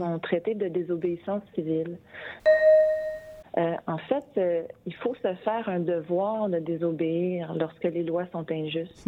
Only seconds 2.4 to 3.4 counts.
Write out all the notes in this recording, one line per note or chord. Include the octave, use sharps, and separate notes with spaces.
D#5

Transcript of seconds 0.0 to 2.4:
son traité de désobéissance civile.